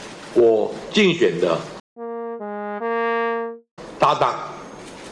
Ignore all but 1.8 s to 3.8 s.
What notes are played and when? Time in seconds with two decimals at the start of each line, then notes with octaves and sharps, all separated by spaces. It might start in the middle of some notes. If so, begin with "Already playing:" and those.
1.98 A#3
2.40 G#3
2.81 A#3